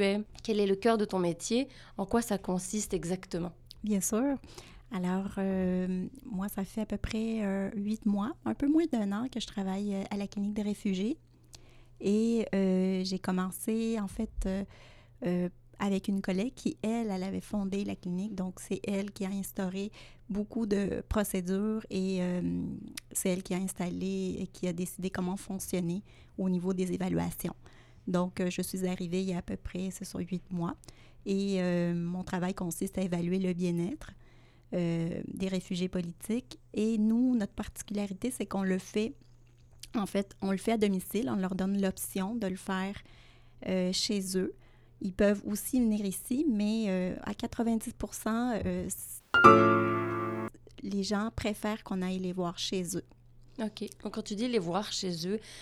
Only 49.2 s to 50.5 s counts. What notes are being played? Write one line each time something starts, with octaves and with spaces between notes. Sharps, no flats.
F6
A2 F3 A3 C#4 D6 E6